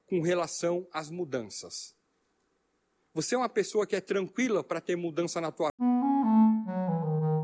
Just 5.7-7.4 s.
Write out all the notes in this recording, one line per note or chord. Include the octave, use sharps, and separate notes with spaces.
B3
C#4
A3
F#3
E3
D#3
D#3